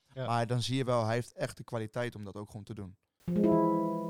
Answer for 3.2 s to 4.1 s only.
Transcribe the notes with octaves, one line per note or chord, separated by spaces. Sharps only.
F3
G#3
E4
E3